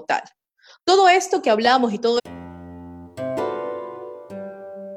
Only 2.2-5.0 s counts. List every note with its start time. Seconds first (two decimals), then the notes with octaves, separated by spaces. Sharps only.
2.25 F2
3.17 C3
3.37 F4 F#4 A4 B4 D5
4.30 G3